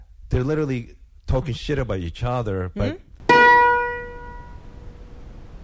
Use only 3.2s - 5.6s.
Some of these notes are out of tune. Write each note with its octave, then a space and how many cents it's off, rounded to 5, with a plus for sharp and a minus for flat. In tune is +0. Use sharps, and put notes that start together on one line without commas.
B4 -35